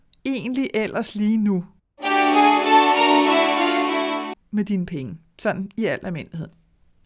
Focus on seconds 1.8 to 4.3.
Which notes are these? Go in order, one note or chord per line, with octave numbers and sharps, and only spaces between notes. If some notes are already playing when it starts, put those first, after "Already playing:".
A3 D4 F#4 G4 G5
G#4 G#5
A4 A5
A#4 A#5
E4 E5
F4 F5
E4 E5